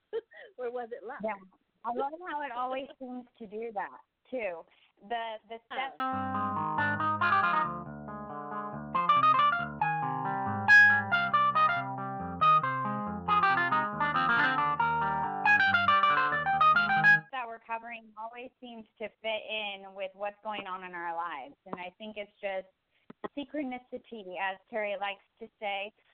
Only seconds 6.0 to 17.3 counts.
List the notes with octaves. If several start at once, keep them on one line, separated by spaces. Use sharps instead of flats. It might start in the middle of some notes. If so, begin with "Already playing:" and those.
Already playing: C4
G2
G#3
D#3
G#2 D4
G#2 D#4
G#3 F4
G4
F3 F4
D#4
D2
D2
G#3
D3
G#3
D2
F3 C5
D5
C3
D#5
C5
D2 D5
F5
D2
D#3 G#5
C3
G3
G#2
G#2 G#5
G3
C2 F5
C2 D5
G3 D#5
F5
C3
G3
F2
D#3 D#5
C3 C5
G#3
F2
F3 G#4
G4
C3
F4
G#3 D#4
D#2
D4
F3 C4
A#3
D3 D4
C4
D#2 D4
D#2 A#4
G3
D3
G2 G#5
G5
G2
F5
G3 D5
D5
D3
C5
D#2 D5
G5
D#2
D#5
G#3 F5
G5
D#3
G#5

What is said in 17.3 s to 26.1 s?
that we're covering always seems to fit in with what's going on in our lives, and I think it's just synchronicity, as Terry likes to say,